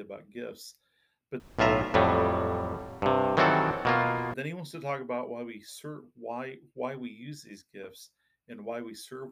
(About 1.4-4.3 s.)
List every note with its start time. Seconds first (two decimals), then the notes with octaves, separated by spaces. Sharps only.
1.59 B1 A2 F4 E5 A#5
1.94 F2 A2 F#3 G3
3.02 G2 C3
3.37 D#3 E3 F#3 C4 F#4 A4
3.85 B2 A#3 F4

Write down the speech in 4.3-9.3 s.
then he wants to talk about why we serve, why why we use these gifts, and why we serve